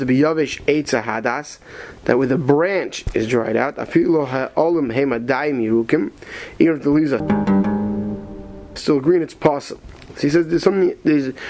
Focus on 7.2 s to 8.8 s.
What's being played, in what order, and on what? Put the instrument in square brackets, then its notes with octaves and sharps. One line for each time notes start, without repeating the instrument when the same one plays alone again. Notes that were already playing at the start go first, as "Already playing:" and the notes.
Already playing: [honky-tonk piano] G2 D#3
[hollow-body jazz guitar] G#2
G2
G#2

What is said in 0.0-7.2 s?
be Yavish Eitza Hadas, that with a branch is dried out, Afilo Ha'olim Hemadayim Yerukim, even if the leaves are